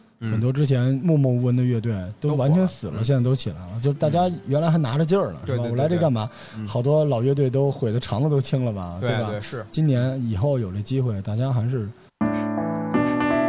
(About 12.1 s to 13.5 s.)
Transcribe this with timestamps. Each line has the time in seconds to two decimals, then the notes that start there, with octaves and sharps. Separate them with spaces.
12.21 A2 D4
12.57 E3
12.94 B2 D4
13.20 D4
13.30 E4